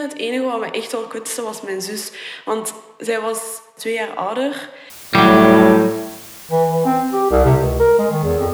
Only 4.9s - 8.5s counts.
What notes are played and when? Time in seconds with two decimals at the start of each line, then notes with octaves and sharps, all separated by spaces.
5.15 A2 F#3 G3
6.51 E3
6.70 E3
6.85 C4
7.12 G4
7.31 C2
7.45 C3
7.60 C#2
7.80 A#4
7.99 G#3
8.11 D#3
8.24 E2
8.39 F2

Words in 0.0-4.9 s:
Het enige wat me echt wel kwetste was mijn zus. Want zij was twee jaar ouder.